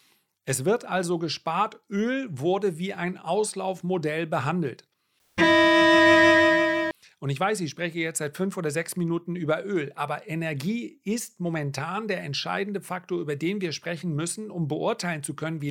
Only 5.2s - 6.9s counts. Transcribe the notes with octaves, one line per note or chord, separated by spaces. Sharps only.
E4 D#5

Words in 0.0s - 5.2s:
Es wird also gespart, Öl wurde wie ein Auslaufmodell behandelt.